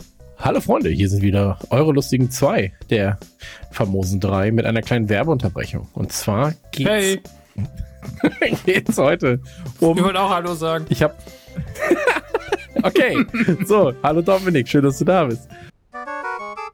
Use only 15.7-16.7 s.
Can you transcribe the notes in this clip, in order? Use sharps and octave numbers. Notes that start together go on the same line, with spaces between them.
B3 D5
D4 C#5
F#4 A#4 B4
G#3 C#6
G#4 A4 D6 E6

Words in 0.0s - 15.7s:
Hallo Freunde, hier sind wieder eure lustigen zwei der famosen drei mit einer kleinen Werbeunterbrechung. Und zwar geht's, Hey, geht's heute um. ich wollte auch Hallo sagen. Ich hab. okay, so, hallo Dominik, schön, dass du da bist.